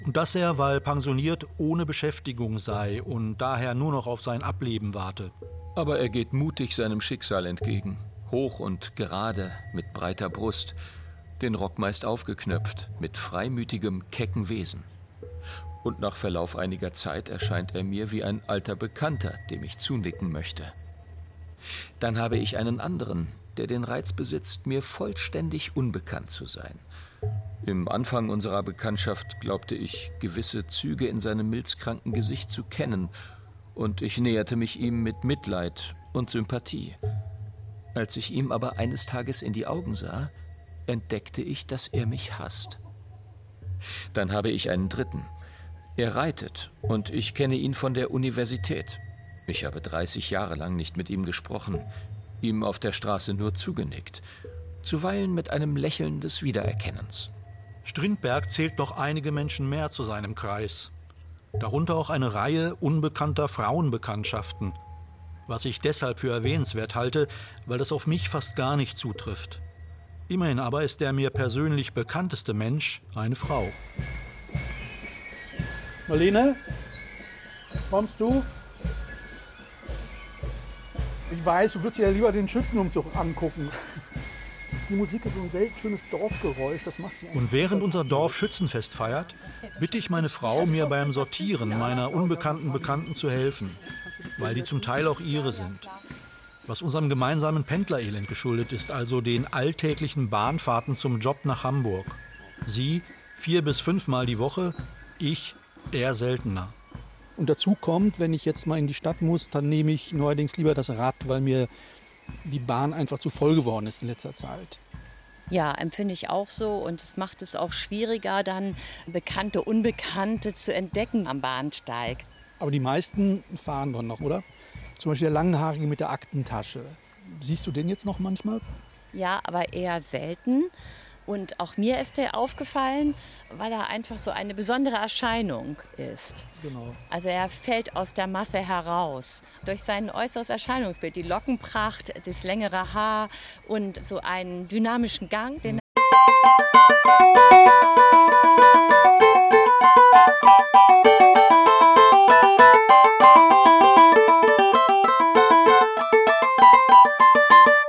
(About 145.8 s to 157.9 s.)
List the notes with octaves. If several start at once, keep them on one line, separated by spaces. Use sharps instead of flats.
C5
G5 C6
C5
G5 C6
D5
F#5 C6
D5
F#5 C6
F#4
B4 D5
F#4
B4 D5
E4
B4 D5
E4
B4 D5
E4
B4 D5
E4
B4 D5
F#4
A4 C5 G5
F#4
A4 C5 G5
B4
F#5 A5 C6
B4
F#5 A5 C6
D5
G5 B5 D6
D5
G5 B5 D6
F#4
A4 D5 G5
F#4
A4 D5 G5
E4
A4 C5 E5
E4
A4 C5 E5
G4
B4 E5 A5
G4
B4 E5 A5
A4
D5 G5 C6
A4
D5 G5 C6
E4
G4 C5
E4
G4 C5
E4
A4 D5
E4
A4 D5
G4
C5 E5
G4
C5 E5
E4
A4 C5 F#5
E4
A4 C5 F#5
A4
E5 A5 D6
A4
E5 A5 D6
C5
G5 B5
C5
G5 B5
D5
A5 C6
D5
A5 C6
D5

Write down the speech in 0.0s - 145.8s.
Und dass er, weil pensioniert, ohne Beschäftigung sei und daher nur noch auf sein Ableben warte. Aber er geht mutig seinem Schicksal entgegen. Hoch und gerade, mit breiter Brust, den Rock meist aufgeknöpft, mit freimütigem, kecken Wesen. Und nach Verlauf einiger Zeit erscheint er mir wie ein alter Bekannter, dem ich zunicken möchte. Dann habe ich einen anderen, der den Reiz besitzt, mir vollständig unbekannt zu sein. Im Anfang unserer Bekanntschaft glaubte ich, gewisse Züge in seinem milzkranken Gesicht zu kennen, und ich näherte mich ihm mit Mitleid und Sympathie. Als ich ihm aber eines Tages in die Augen sah, entdeckte ich, dass er mich hasst. Dann habe ich einen dritten. Er reitet, und ich kenne ihn von der Universität. Ich habe 30 Jahre lang nicht mit ihm gesprochen, ihm auf der Straße nur zugenickt, zuweilen mit einem Lächeln des Wiedererkennens. Strindberg zählt noch einige Menschen mehr zu seinem Kreis. Darunter auch eine Reihe unbekannter Frauenbekanntschaften, was ich deshalb für erwähnenswert halte, weil das auf mich fast gar nicht zutrifft. Immerhin aber ist der mir persönlich bekannteste Mensch eine Frau. Marlene, kommst du? Ich weiß, du würdest dir ja lieber den Schützenumzug angucken. Die Musik ist so ein sehr schönes Dorfgeräusch, das macht sie Und während unser Dorf Schützenfest feiert, bitte ich meine Frau, mir beim Sortieren meiner unbekannten Bekannten zu helfen, weil die zum Teil auch ihre sind. Was unserem gemeinsamen Pendlerelend geschuldet ist, also den alltäglichen Bahnfahrten zum Job nach Hamburg. Sie vier bis fünfmal die Woche, ich eher seltener. Und dazu kommt, wenn ich jetzt mal in die Stadt muss, dann nehme ich neuerdings lieber das Rad, weil mir die Bahn einfach zu voll geworden ist in letzter Zeit. Ja, empfinde ich auch so und es macht es auch schwieriger, dann Bekannte, Unbekannte zu entdecken am Bahnsteig. Aber die meisten fahren doch noch, oder? Zum Beispiel der Langhaarige mit der Aktentasche. Siehst du den jetzt noch manchmal? Ja, aber eher selten. Und auch mir ist der aufgefallen, weil er einfach so eine besondere Erscheinung ist. Genau. Also er fällt aus der Masse heraus durch sein äußeres Erscheinungsbild, die Lockenpracht, das längere Haar und so einen dynamischen Gang, den mhm.